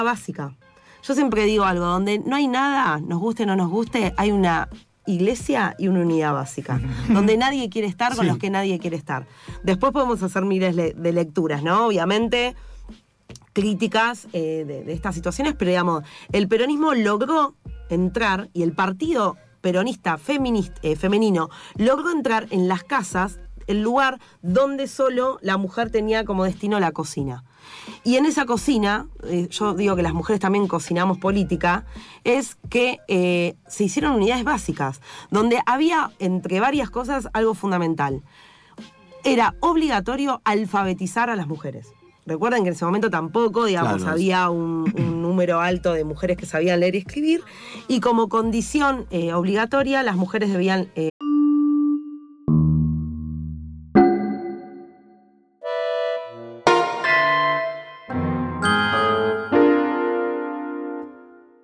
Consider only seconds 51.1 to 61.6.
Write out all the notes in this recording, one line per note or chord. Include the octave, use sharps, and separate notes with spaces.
D4
D#2
G#3 C#4 F4 F#5
B4 D5 E5
A#2
F4 A#4 A#5
D3 B4 C5 E5 C6 A6
F2 B2 D#3 C4
G#2 G#4 F6 G6 G7
A2 D6
C4 D4 F4 G#4 A#4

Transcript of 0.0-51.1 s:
básica. Yo siempre digo algo, donde no hay nada, nos guste o no nos guste, hay una iglesia y una unidad básica, donde nadie quiere estar con Sí. los que nadie quiere estar. Después podemos hacer miles le- de lecturas, ¿no? Obviamente críticas eh, de, de estas situaciones, pero digamos, el peronismo logró entrar y el partido peronista feminista, eh, femenino logró entrar en las casas, el lugar donde solo la mujer tenía como destino la cocina. Y en esa cocina, eh, yo digo que las mujeres también cocinamos política, es que eh, se hicieron unidades básicas, donde había, entre varias cosas, algo fundamental era obligatorio alfabetizar a las mujeres. Recuerden que en ese momento tampoco, digamos, Claro. había un, un número alto de mujeres que sabían leer y escribir, y como condición eh, obligatoria, las mujeres debían